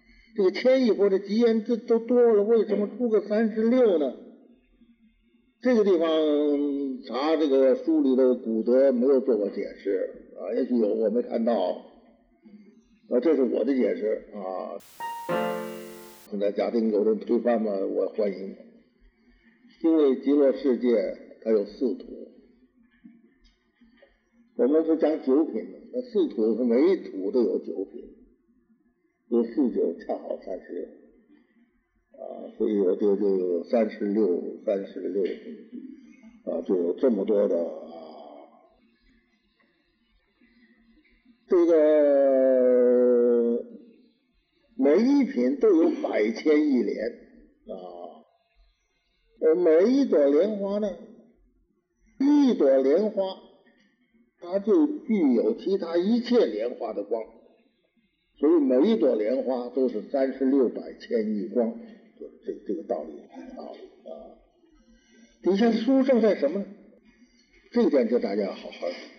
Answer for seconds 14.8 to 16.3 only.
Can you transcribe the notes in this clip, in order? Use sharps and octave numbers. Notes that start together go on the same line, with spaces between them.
A#5
F3 A3 F4 C5 D5